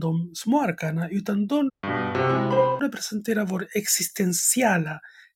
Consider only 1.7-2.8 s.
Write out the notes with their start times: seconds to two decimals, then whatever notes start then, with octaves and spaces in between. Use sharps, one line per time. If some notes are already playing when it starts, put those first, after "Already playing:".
1.83 G2 B2
2.15 C3 F#4
2.29 C3 G#3 E4
2.50 C5 B5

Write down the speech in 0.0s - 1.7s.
de små arkana, utan de